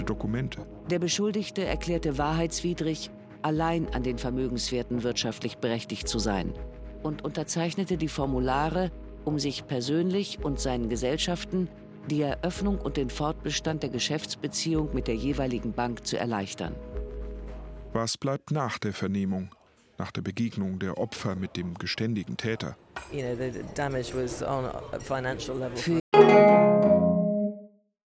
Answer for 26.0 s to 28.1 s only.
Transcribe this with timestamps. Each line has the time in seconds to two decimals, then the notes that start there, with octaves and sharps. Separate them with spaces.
26.14 D#2 G#4
26.21 F#4
26.29 G#3 G#4
26.48 C#3 F3
26.82 F2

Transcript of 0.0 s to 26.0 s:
Dokumente. Der Beschuldigte erklärte wahrheitswidrig, allein an den Vermögenswerten wirtschaftlich berechtigt zu sein und unterzeichnete die Formulare, um sich persönlich und seinen Gesellschaften die Eröffnung und den Fortbestand der Geschäftsbeziehung mit der jeweiligen Bank zu erleichtern. Was bleibt nach der Vernehmung, nach der Begegnung der Opfer mit dem geständigen Täter? Für